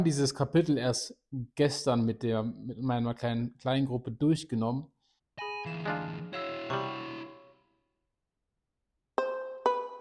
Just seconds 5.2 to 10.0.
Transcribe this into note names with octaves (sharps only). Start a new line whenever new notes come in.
G#4 G#5 B5 A#6
D2 E3 F5 E7
G#3 D4 F4
E4 F#4 C#5 F5 E6
C3 G3 B5 C#6
C5
B4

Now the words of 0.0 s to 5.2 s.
dieses Kapitel erst gestern mit der mit meiner kleinen, kleinen Gruppe durchgenommen